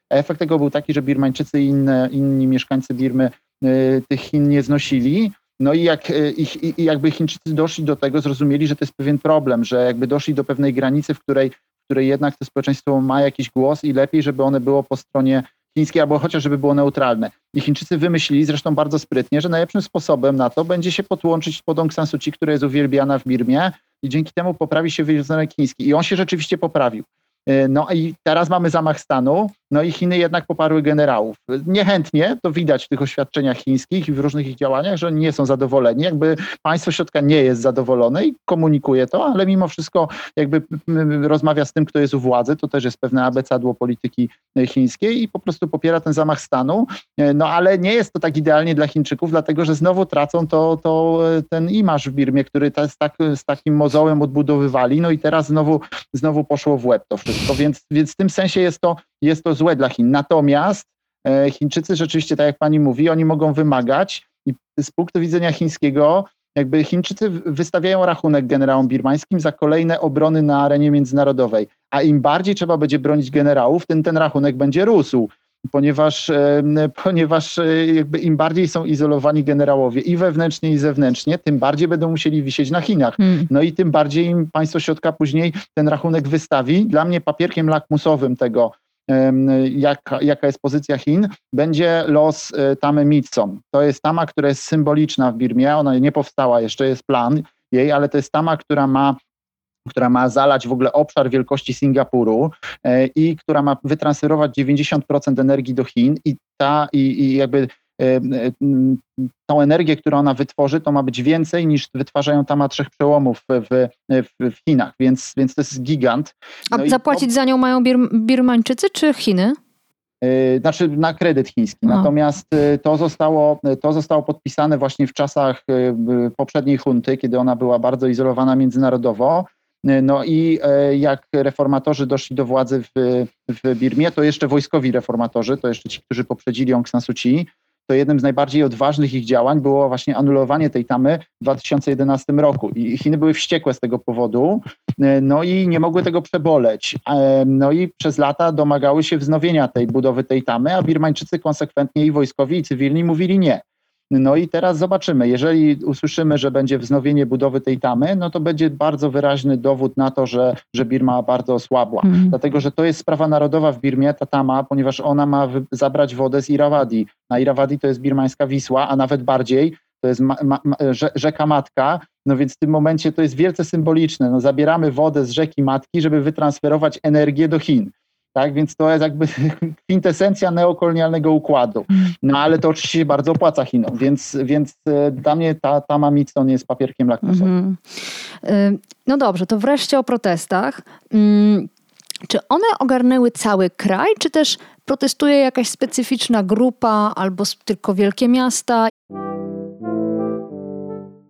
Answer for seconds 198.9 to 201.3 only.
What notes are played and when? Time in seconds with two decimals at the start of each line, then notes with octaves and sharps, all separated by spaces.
199.10 G2 E3 G4
199.79 A2 E3 F4
200.14 G4
200.49 G2 D3
200.84 A4